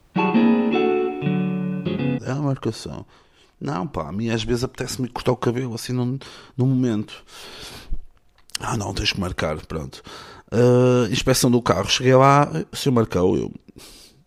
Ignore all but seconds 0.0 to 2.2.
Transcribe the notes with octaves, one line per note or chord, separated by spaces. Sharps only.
F#3 G3 E4 F#4 G#4 A5
A3 A#3 C4 D4 E4 G#4
D4 F#4 A4 F#5
D3 F#3
F#2 F3 F#3 G#3
C#3 B3